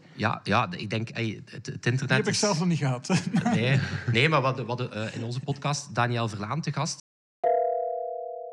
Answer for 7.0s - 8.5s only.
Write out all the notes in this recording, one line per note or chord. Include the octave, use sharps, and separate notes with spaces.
A#4 B4 E5 F5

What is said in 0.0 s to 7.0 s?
Ja, ja, ik denk... ey, het, het Die internet heb ik is- zelf nog niet gehad. Nee, nee maar we we hadden, eh, in onze podcast Daniel Verlaan te gast.